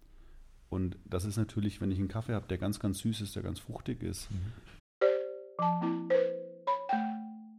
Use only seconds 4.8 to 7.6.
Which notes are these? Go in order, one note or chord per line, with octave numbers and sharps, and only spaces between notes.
G4 C5 D5
F3 A5
A#3 C4 E4
B4 C5
C#5 B5
A3 F#5 G5